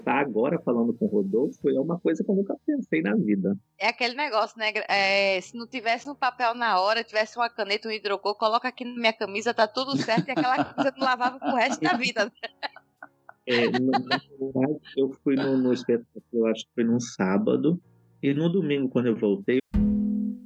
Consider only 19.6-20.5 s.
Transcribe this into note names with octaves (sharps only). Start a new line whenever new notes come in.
G#3 B3